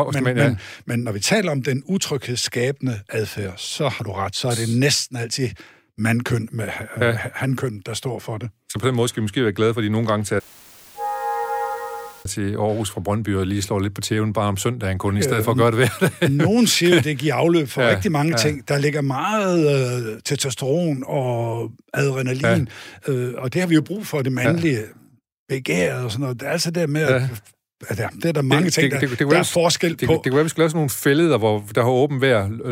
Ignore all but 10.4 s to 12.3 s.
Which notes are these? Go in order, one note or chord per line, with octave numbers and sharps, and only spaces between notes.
A#4 C5 G#5 D#6